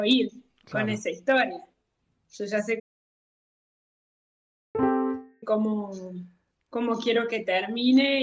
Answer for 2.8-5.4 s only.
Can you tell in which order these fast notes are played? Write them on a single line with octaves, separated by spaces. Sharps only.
A4 C4 G4